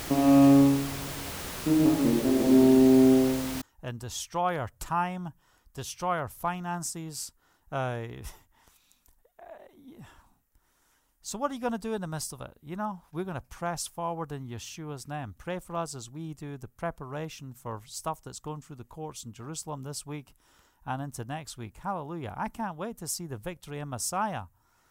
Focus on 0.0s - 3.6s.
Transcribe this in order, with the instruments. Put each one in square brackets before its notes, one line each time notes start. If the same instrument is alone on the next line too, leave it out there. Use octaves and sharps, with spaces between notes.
[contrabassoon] C#3
D#3
D#3
C#3
A#2
C3
A#2
C3